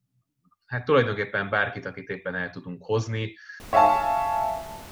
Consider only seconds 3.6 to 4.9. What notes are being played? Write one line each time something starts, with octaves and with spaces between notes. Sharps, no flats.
C#5 E5 F5 G#5 A5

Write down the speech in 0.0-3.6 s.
hát tulajdonképpen bárkit, akit éppen el tudunk hozni,